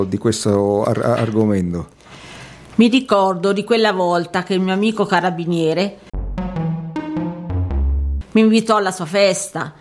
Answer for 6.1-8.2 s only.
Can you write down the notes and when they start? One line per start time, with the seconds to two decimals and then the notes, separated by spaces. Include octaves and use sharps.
6.14 G1
6.38 F#3
6.56 E3
6.96 D#4
7.16 F3
7.50 F#2
7.70 C#2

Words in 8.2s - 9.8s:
mi invitò alla sua festa